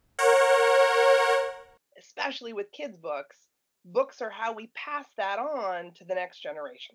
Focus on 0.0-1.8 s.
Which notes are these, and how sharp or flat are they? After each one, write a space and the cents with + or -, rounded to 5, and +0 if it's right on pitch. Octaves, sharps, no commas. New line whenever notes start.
A#4 +0 C#5 -30 F#5 -5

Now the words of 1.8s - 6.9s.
especially with kids' books, books are how we pass that on to the next generation.